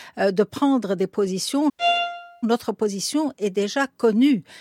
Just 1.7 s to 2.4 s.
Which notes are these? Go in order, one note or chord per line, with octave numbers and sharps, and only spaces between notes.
F5